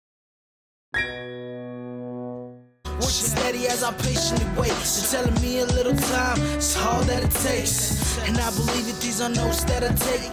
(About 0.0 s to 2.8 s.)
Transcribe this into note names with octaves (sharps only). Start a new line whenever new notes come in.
B2 G#6 A#6 D7